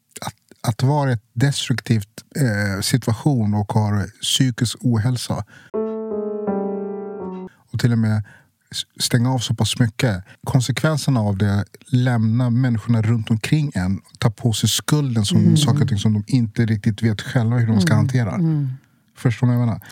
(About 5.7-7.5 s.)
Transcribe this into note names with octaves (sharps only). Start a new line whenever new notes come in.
A3
G#3
G3
F#3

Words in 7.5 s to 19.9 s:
och till och med stänga av så pass mycket. Konsekvenserna av det lämnar människorna runt omkring en ta på sig skulden som Mm. saker och ting som de inte riktigt vet själva hur de ska hantera. Förstår ni vad jag menar?